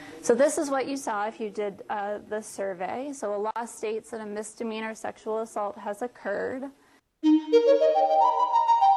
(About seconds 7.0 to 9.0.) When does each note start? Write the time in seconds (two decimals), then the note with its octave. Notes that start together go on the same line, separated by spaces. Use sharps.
7.23 D#4
7.53 A#4
7.67 C#5
7.81 D#5
7.95 G5
8.09 G5
8.20 A#5
8.24 B5
8.38 B5
8.52 A#5
8.67 A#5
8.81 G5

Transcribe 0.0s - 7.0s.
So this is what you saw if you did uh, the survey. So a law states that a misdemeanor sexual assault has occurred